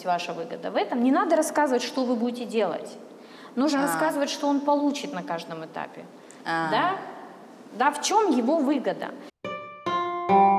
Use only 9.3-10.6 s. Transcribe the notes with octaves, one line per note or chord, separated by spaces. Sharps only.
D5
F4
G3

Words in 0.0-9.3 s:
ваша выгода в этом. Не надо рассказывать, что вы будете делать. Нужно а. рассказывать, что он получит на каждом этапе. А. Да? Да, в чем его выгода?